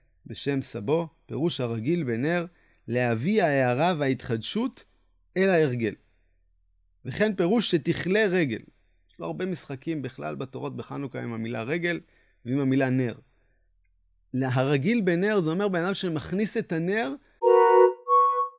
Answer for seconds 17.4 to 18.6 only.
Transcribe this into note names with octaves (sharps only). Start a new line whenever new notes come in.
F#4 A#4 B4 A#5
B4 C#6